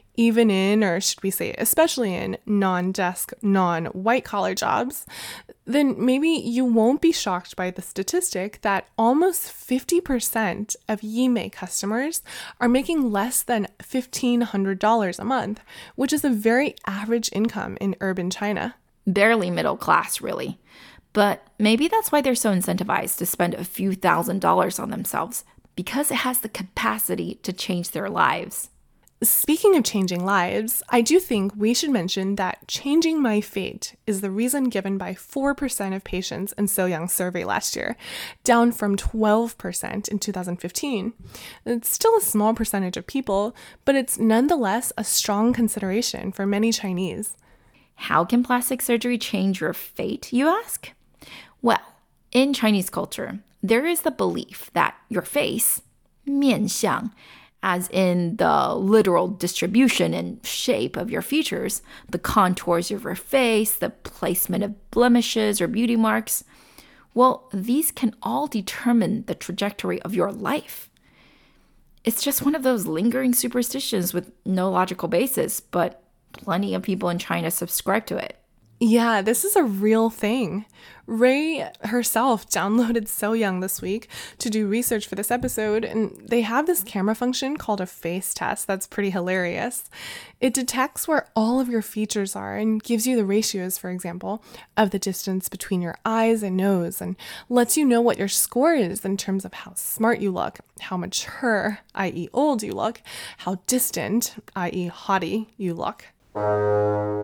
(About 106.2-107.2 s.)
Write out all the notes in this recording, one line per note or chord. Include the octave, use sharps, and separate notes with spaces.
G#2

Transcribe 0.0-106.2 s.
even in, or should we say, especially in non desk, non white collar jobs, then maybe you won't be shocked by the statistic that almost 50% of Yimei customers are making less than $1,500 a month, which is a very average income in urban China. Barely middle class, really. But maybe that's why they're so incentivized to spend a few thousand dollars on themselves, because it has the capacity to change their lives. Speaking of changing lives, I do think we should mention that changing my fate is the reason given by 4% of patients in So Young's survey last year, down from 12% in 2015. It's still a small percentage of people, but it's nonetheless a strong consideration for many Chinese. How can plastic surgery change your fate, you ask? Well, in Chinese culture, there is the belief that your face, 面相, as in the literal distribution and shape of your features, the contours of your face, the placement of blemishes or beauty marks, well, these can all determine the trajectory of your life. It's just one of those lingering superstitions with no logical basis, but plenty of people in China subscribe to it. Yeah, this is a real thing. Ray herself downloaded So Young this week to do research for this episode, and they have this camera function called a face test that's pretty hilarious. It detects where all of your features are and gives you the ratios, for example, of the distance between your eyes and nose, and lets you know what your score is in terms of how smart you look, how mature, i.e., old, you look, how distant, i.e., haughty, you look.